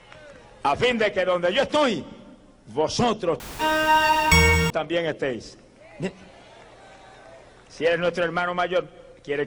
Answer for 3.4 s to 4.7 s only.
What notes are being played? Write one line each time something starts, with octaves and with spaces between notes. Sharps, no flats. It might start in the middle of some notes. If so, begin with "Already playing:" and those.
D#4 A#5
E2 A#4 C#6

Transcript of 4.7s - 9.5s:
también estéis. Si eres nuestro hermano mayor, quiere